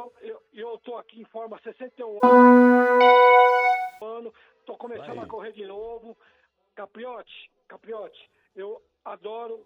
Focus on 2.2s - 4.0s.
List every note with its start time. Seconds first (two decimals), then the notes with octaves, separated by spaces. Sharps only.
2.23 B3 B4
3.01 F#5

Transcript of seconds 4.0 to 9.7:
anos. Tô começando Aí. a correr de novo. Capriote, Capriote, eu adoro